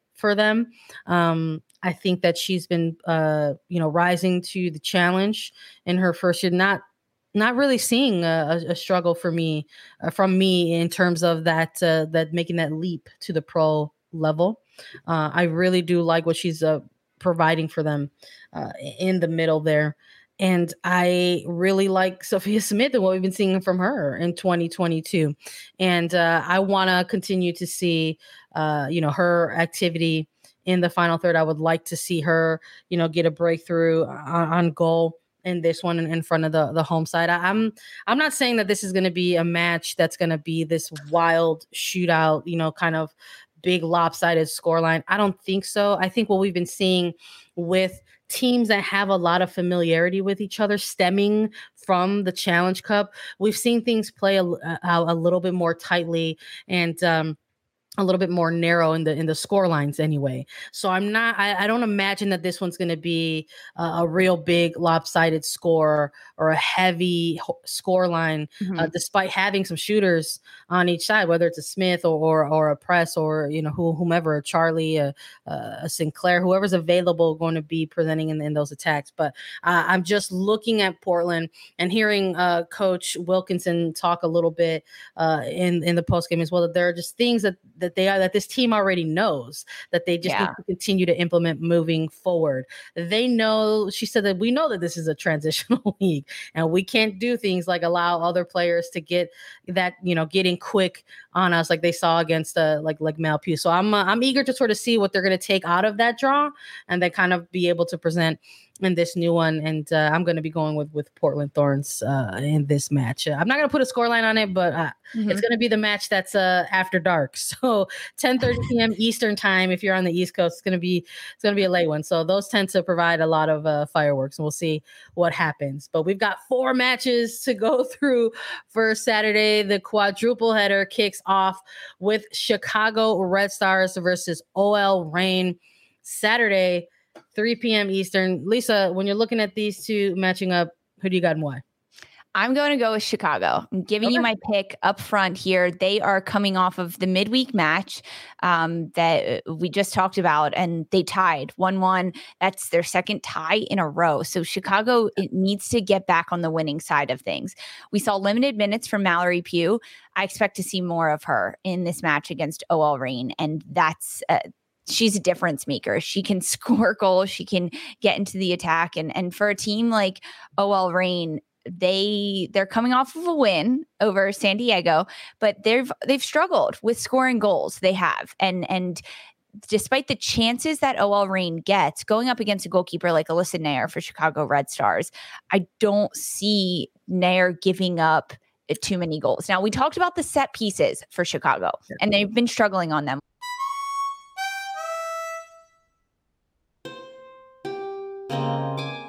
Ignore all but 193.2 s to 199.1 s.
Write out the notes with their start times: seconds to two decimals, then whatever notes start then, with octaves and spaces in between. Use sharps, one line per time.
193.43 B5
193.59 C#6
194.38 G5
194.77 E5
196.85 C5
197.65 G4
198.30 C#3 A#3 C4 D#5
198.77 G#5 D6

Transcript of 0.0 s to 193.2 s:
for them. Um, I think that she's been, uh, you know, rising to the challenge in her first year. Not, not really seeing a, a struggle for me, uh, from me in terms of that, uh, that making that leap to the pro level. Uh, I really do like what she's uh, providing for them uh, in the middle there. And I really like Sophia Smith and what we've been seeing from her in 2022. And uh, I want to continue to see, uh, you know, her activity in the final third. I would like to see her, you know, get a breakthrough on, on goal in this one in, front of the the home side. I, am I'm not saying that this is going to be a match that's going to be this wild shootout, you know, kind of big lopsided scoreline. I don't think so. I think what we've been seeing with teams that have a lot of familiarity with each other stemming from the Challenge Cup, we've seen things play a, a, a little bit more tightly and um a little bit more narrow in the in the score lines anyway. So I'm not I, I don't imagine that this one's going to be a, a, real big lopsided score or a heavy score line uh, mm-hmm. uh, despite having some shooters on each side whether it's a Smith or or, or a Press or you know who, whomever a Charlie a, a, Sinclair whoever's available going to be presenting in, in those attacks. But uh, I'm just looking at Portland and hearing uh, coach Wilkinson talk a little bit uh, in in the post game as well that there are just things that that they are that this team already knows that they just yeah. need to continue to implement moving forward. They know she said that we know that this is a transitional league and we can't do things like allow other players to get that you know getting quick on us like they saw against uh like like Mal Pugh. So I'm uh, I'm eager to sort of see what they're going to take out of that draw and then kind of be able to present in this new one, and uh, I'm going to be going with with Portland Thorns uh, in this match. Uh, I'm not going to put a scoreline on it, but uh, mm-hmm. it's going to be the match that's uh, after dark, so 10:30 p.m. Eastern time. If you're on the East Coast, it's going to be it's going to be a late one. So those tend to provide a lot of uh, fireworks, and we'll see what happens. But we've got four matches to go through for Saturday. The quadruple header kicks off with Chicago Red Stars versus OL Reign Saturday. 3 p.m. Eastern. Lisa, when you're looking at these two matching up, who do you got and why? I'm going to go with Chicago. I'm giving okay. you my pick up front here. They are coming off of the midweek match um, that we just talked about, and they tied 1 1. That's their second tie in a row. So Chicago it needs to get back on the winning side of things. We saw limited minutes from Mallory Pugh. I expect to see more of her in this match against OL Reign, and that's uh, she's a difference maker. She can score goals, she can get into the attack and and for a team like OL Reign, they they're coming off of a win over San Diego, but they've they've struggled with scoring goals. They have. And and despite the chances that OL Reign gets going up against a goalkeeper like Alyssa Naeher for Chicago Red Stars, I don't see Naeher giving up too many goals. Now, we talked about the set pieces for Chicago, and they've been struggling on them,